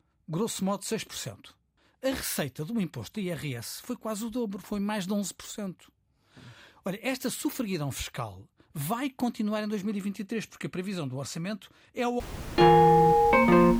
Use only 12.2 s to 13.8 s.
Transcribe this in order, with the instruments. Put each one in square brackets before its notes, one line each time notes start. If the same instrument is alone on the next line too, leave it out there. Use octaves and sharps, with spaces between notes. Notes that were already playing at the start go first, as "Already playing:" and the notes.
[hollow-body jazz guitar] E3 F4 [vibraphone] A#4 G#5
[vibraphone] A#3 [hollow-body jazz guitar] C5
[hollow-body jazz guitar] F3 C5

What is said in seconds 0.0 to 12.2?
grosso modo, 6%. A receita do imposto do IRS foi quase o dobro, foi mais de 11%. Olha, esta sufraguidão fiscal vai continuar em 2023, porque a previsão do orçamento é o